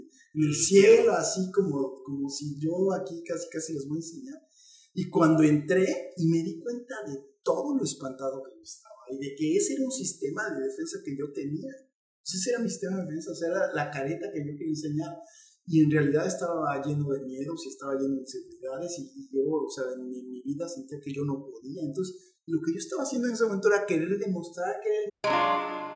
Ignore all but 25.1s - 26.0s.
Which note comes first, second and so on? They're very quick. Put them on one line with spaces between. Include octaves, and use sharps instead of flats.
G#3 F#3 D4 F4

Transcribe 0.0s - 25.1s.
en el cielo, así como, como si yo aquí casi casi les voy a enseñar. Y cuando entré y me di cuenta de todo lo espantado que yo estaba y de que ese era un sistema de defensa que yo tenía. Pues ese era mi sistema de defensa, o era la careta que yo quería enseñar. Y en realidad estaba lleno de miedos y estaba lleno de inseguridades y, yo, o sea, en mi, en mi, vida sentía que yo no podía. Entonces, lo que yo estaba haciendo en ese momento era querer demostrar que era el